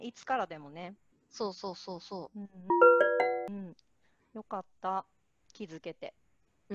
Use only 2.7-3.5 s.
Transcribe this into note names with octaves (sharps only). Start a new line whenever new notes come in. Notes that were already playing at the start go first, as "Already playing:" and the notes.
Already playing: F4
B4
D5
F#5